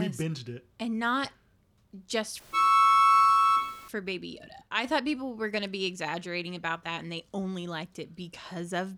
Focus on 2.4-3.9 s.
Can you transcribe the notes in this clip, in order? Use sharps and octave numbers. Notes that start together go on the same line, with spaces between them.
C#6 E6